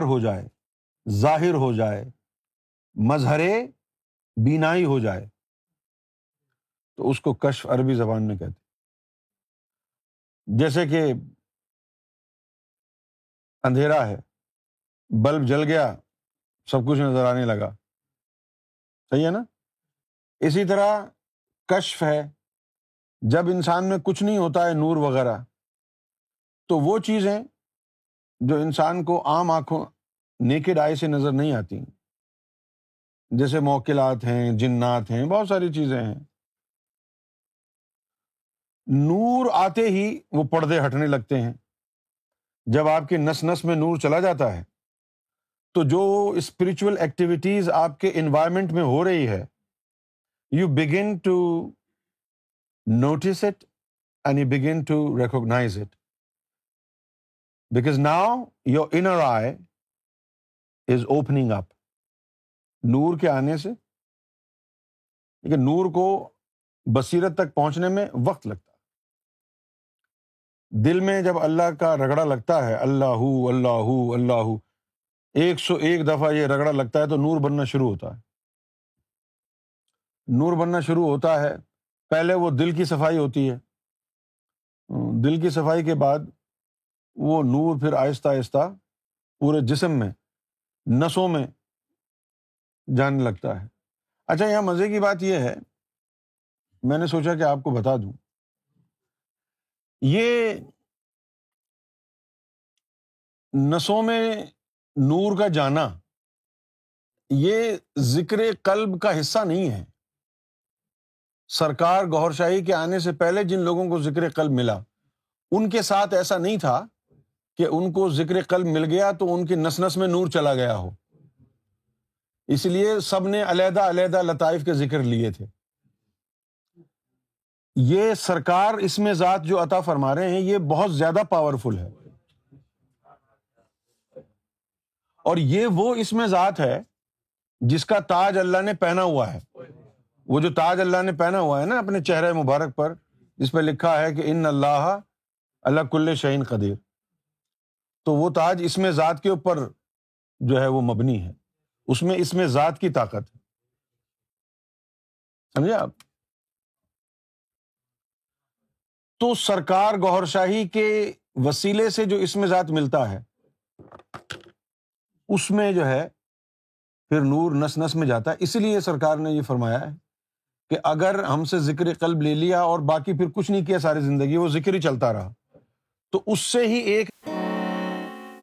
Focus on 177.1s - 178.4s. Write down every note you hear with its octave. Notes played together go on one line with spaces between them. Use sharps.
F#3 A3 C4 C#4 D#4 F#4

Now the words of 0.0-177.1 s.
ہو جائے، ظاہر ہو جائے، مظہر بینائی ہو جائے۔ تو اس کو کشف عربی زبان میں کہتے جیسے کہ اندھیرا ہے، بلب جل گیا سب کچھ نظر آنے لگا۔ صحیح ہے نا؟ اسی طرح کشف ہے۔ جب انسان میں کچھ نہیں ہوتا ہے، نور وغیرہ، تو وہ چیزیں جو انسان کو عام آنکھوں نیکڈ آئی سے نظر نہیں آتی۔ جیسے موکلات ہیں، جنات ہیں، بہت ساری چیزیں ہیں۔ نور آتے ہی وہ پردے ہٹنے لگتے ہیں۔ جب آپ کے نس نس میں نور چلا جاتا ہے تو جو اسپرچل ایکٹیویٹیز آپ کے انوائرمنٹ میں ہو رہی ہے you begin to notice it and you begin to recognise it because now your inner eye is opening up نور کے آنے سے، لیکن نور کو بصیرت تک پہنچنے میں وقت لگتا دل میں جب اللہ کا رگڑا لگتا ہے، اللہ اللہ اللہ ایک سو ایک دفعہ یہ رگڑا لگتا ہے تو نور بننا شروع ہوتا ہے۔ نور بننا شروع ہوتا ہے۔ پہلے وہ دل کی صفائی ہوتی ہے۔ دل کی صفائی کے بعد وہ نور پھر آہستہ آہستہ پورے جسم میں، نسوں میں جانے لگتا ہے۔ اچھا یہاں مزے کی بات یہ ہے، میں نے سوچا کہ آپ کو بتا دوں۔ یہ نسوں میں نور کا جانا، یہ ذکر قلب کا حصہ نہیں ہے۔ سرکار گور شاہی کے آنے سے پہلے جن لوگوں کو ذکر قلب ملا، ان کے ساتھ ایسا نہیں تھا کہ ان کو ذکر قلب مل گیا تو ان کی نس نس میں نور چلا گیا ہو۔ اس لیے سب نے علیحدہ علیحدہ لطائف کے ذکر لیے تھے۔ یہ سرکار اس میں ذات جو عطا فرما رہے ہیں، یہ بہت زیادہ پاورفل ہے۔ اور یہ وہ اس میں ذات ہے جس کا تاج اللہ نے پہنا ہوا ہے۔ وہ جو تاج اللہ نے پہنا ہوا ہے نا اپنے چہرے مبارک پر، جس پہ لکھا ہے کہ ان اللہ اللہ کل شعین قدیر۔ تو وہ تاج اس میں ذات کے اوپر جو ہے وہ مبنی ہے۔ اس میں اس میں ذات کی طاقت ہے۔ سمجھے آپ؟ تو سرکار گور شاہی کے وسیلے سے جو اس میں ذات ملتا ہے اس میں جو ہے پھر نور نس نس میں جاتا ہے۔ اسی لیے سرکار نے یہ فرمایا ہے کہ اگر ہم سے ذکر قلب لے لیا اور باقی پھر کچھ نہیں کیا ساری زندگی، وہ ذکر ہی چلتا رہا۔ تو اس سے ہی ایک